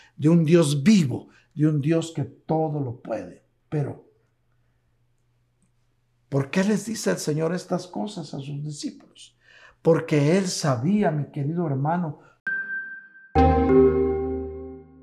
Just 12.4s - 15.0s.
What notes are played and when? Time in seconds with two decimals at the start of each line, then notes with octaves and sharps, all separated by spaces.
12.47 G6
13.35 D#2 C4 A#4 G5
13.69 G4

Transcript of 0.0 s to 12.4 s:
de un Dios vivo, de un Dios que todo lo puede. Pero ¿Por qué les dice el Señor estas cosas a sus discípulos? Porque Él sabía, mi querido hermano,